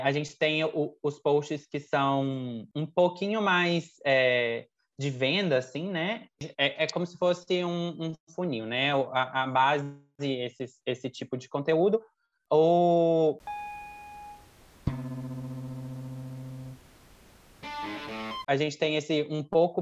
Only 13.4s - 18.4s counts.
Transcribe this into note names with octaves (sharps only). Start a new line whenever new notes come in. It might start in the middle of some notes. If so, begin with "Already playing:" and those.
G#5
C3 B3
D4
G#2
D3
A2
C6